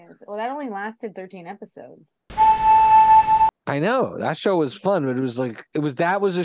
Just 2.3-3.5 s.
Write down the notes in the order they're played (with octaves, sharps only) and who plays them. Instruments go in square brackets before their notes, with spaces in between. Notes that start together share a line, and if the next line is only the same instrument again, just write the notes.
[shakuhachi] A5